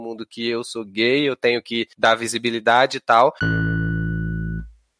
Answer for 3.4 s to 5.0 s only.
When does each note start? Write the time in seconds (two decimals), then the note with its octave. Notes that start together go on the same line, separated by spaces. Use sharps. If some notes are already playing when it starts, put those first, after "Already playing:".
3.41 A1 F#6